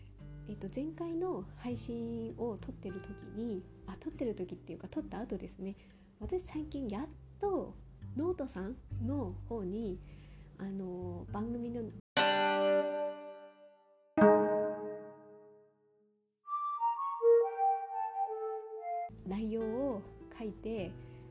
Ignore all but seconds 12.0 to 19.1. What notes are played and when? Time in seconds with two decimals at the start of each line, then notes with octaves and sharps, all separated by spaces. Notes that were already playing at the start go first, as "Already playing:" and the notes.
12.17 G3 D4
14.18 G#3 D#4
16.46 D6
16.79 A#5
16.99 C#6
17.21 A#4
17.44 G5
17.92 A5
18.13 G5
18.28 A4
18.78 F5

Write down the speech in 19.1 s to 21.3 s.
内容を書いて